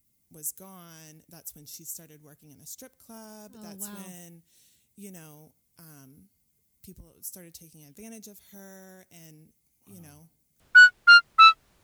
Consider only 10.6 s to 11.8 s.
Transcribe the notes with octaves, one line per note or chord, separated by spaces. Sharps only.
F#6
F6
E6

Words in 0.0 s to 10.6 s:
was gone that's when she started working in a strip club. Oh, that's wow. when you know um, people started taking advantage of her and you know